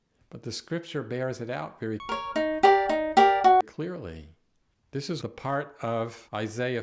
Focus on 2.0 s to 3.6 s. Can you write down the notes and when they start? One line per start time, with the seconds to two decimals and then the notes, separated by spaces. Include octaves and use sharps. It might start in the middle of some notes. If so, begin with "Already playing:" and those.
Already playing: C#6
2.09 A#4 C#5
2.36 D#4
2.63 G4 A#4 D5
2.89 D#4
3.17 G4 A#4 D5
3.44 F#4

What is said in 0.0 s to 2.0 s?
but the scripture bears it out very